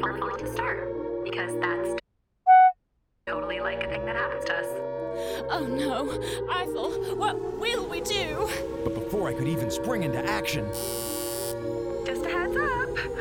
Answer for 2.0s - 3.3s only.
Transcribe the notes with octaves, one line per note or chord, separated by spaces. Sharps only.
F#5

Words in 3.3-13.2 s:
totally like a thing that happens to us. Oh no. Eiffel, what will we do? But before I could even spring into action,